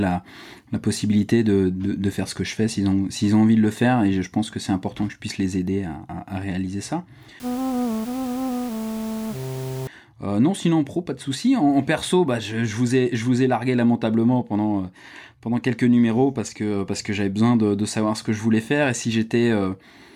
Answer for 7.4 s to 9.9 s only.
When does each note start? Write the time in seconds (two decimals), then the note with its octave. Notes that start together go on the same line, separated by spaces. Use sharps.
7.41 B3
7.57 C4
7.73 B3
7.89 A3
8.06 B3
8.15 C4
8.26 B3
8.37 C4
8.49 B3
8.69 A3
9.33 C3